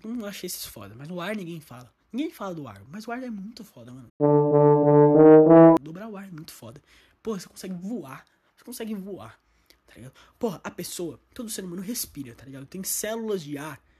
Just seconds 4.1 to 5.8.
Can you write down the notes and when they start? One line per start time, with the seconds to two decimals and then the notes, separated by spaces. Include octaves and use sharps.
4.21 D3
4.52 D3
4.83 D3
5.14 D#3
5.46 E3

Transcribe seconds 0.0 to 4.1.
Todo mundo acha esses foda, mas o ar ninguém fala. Ninguém fala do ar, mas o ar é muito foda, mano.